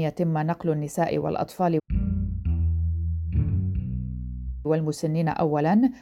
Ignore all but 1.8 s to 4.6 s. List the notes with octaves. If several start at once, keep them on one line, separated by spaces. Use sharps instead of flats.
A1 F2 G3
E2
D1 E2 A2 D3
F#2
B1